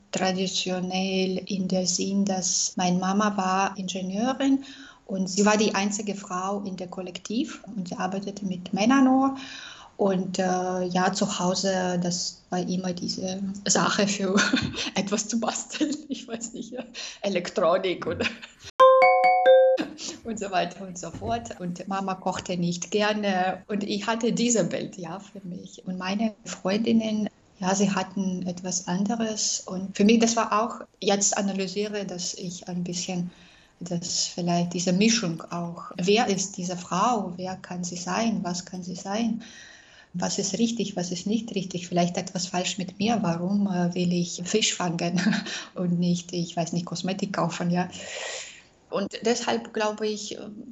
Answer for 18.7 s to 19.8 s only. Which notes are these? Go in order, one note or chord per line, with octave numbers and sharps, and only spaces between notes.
C5 C6
F#5
F#5
C5